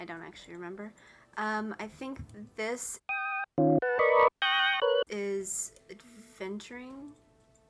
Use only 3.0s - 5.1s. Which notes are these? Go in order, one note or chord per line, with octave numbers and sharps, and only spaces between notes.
G5 D#6
D#3 C#4 F4
B4 F#5 A5
A#4 B4 D5 D#5 B5 C#6
G5 C#6 D#6 F#6 G6 A#6
A#4 B4 C#5 F#6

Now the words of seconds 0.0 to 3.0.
don't actually remember. Um, I think this